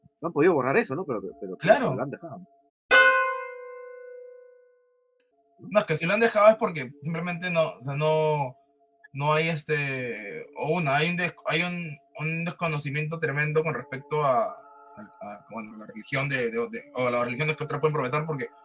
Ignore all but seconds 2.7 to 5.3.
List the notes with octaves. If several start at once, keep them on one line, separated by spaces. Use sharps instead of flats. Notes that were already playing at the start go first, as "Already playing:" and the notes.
B4 C5 D#6 F#6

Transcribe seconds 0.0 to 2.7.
no han podido borrar eso, ¿no? Pero, pero Claro. lo han dejado.